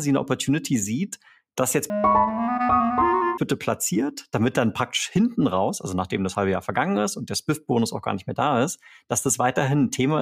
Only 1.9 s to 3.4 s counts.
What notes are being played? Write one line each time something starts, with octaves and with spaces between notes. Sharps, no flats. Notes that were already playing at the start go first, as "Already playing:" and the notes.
Already playing: G#3
B5 C#6
A5 B5
A3
A#3
B3
B3
B3 C#6 D#6
A#3
B3
F4 A#5 C6
F#4
F4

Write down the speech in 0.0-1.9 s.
sie eine Opportunity sieht, das jetzt